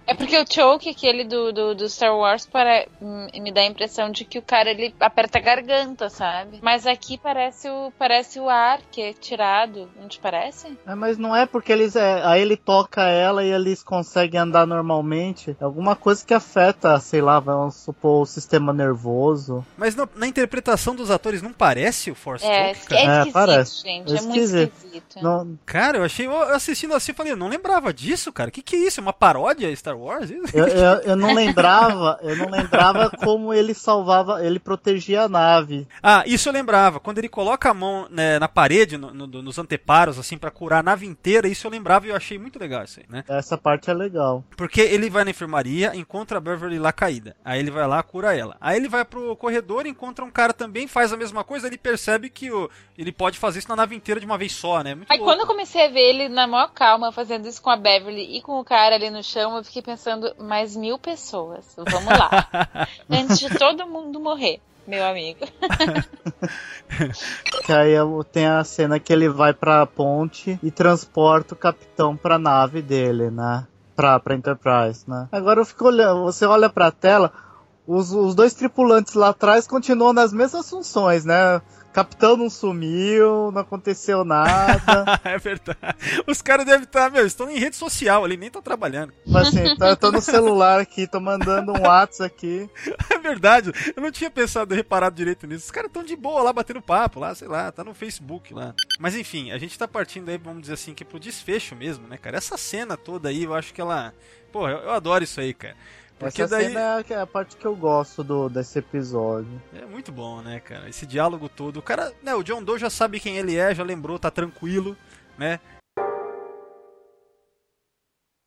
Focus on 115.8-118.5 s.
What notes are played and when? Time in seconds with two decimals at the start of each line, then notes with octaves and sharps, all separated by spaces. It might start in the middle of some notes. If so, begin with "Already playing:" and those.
115.97 G4 G#4 A#4 D5 F5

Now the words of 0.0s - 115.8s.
É porque o Choke, aquele do, do, do Star Wars, para, me dá a impressão de que o cara ele aperta a garganta, sabe? Mas aqui parece o, parece o ar que é tirado, não te parece? É, mas não é porque eles. É, aí ele toca ela e eles conseguem andar normalmente. É alguma coisa que afeta, sei lá, vamos supor, o sistema nervoso. Mas no, na interpretação dos atores não parece o Force é, cara? É, esquisito, é, parece. gente. É, é muito esquisito. Não... Cara, eu achei. Eu assistindo assim, falei, eu não lembrava disso, cara. O que, que é isso? É uma paródia Star Wars? Eu, eu, eu, não lembrava, eu não lembrava como ele salvava, ele protegia a nave. Ah, isso eu lembrava. Quando ele coloca a mão né, na parede, no, no, nos anteparos, assim, para curar a nave inteira, isso eu lembrava e eu achei muito legal isso aí, né? Essa parte é legal. Porque ele vai na enfermaria, encontra a Beverly lá caída. Aí ele vai lá, cura ela. Aí ele vai pro corredor, encontra um cara também, faz a mesma coisa, ele percebe que o, ele pode fazer isso na nave inteira de uma vez só, né? Muito Aí louco. quando eu comecei a ver ele na maior calma, fazendo isso com a Beverly e com o cara ali no chão, eu fiquei pensando, mais mil pessoas. Vamos lá. Antes de todo mundo morrer meu amigo. que aí tem a cena que ele vai pra ponte e transporta o capitão pra nave dele, né? Pra, pra Enterprise, né? Agora eu fico olhando, você olha pra tela, os, os dois tripulantes lá atrás continuam nas mesmas funções, né? Capitão não sumiu, não aconteceu nada. é verdade. Os caras devem estar, meu, estão em rede social ali, nem estão trabalhando. Mas assim, tá, eu tô no celular aqui, tô mandando um WhatsApp aqui. É verdade, eu não tinha pensado, reparado direito nisso. Os caras estão de boa lá, batendo papo lá, sei lá, tá no Facebook lá. Mas enfim, a gente tá partindo aí, vamos dizer assim, que pro desfecho mesmo, né, cara? Essa cena toda aí, eu acho que ela. Pô, eu, eu adoro isso aí, cara. Porque Essa daí... cena é a parte que eu gosto do, desse episódio. É muito bom, né, cara? Esse diálogo todo. O cara, né, o John Doe já sabe quem ele é, já lembrou, tá tranquilo, né?